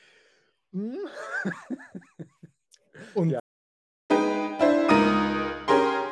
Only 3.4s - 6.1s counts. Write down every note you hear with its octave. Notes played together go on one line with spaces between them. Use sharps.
G#3 D#4 B4 G5
D4 E4 C5
C#2 D#4 A#4 D#6 D#7
C#4 G4 G#4 A#4 C6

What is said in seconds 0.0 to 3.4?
Hm? Und Ja.